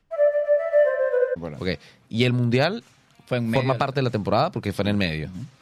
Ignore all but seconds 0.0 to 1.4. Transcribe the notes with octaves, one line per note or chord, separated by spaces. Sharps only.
E5
D5
D5
D5
E5
D5
C5
C5
B4
C5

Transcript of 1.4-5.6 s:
Ok. Y el mundial Fue en forma medio. parte de la temporada porque fue en el medio.